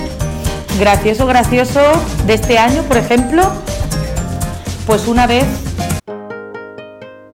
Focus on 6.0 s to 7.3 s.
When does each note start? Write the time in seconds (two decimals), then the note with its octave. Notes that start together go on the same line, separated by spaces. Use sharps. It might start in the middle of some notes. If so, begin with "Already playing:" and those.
6.07 G#2 G#3 C4 D#4
6.30 A#4
6.54 A#4
6.78 D#5
7.02 C5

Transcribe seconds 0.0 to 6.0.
Gracioso, gracioso de este año, por ejemplo, pues una vez